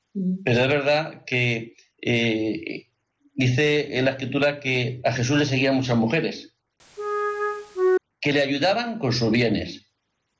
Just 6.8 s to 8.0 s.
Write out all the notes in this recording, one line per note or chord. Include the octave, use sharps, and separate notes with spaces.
G#4
F#4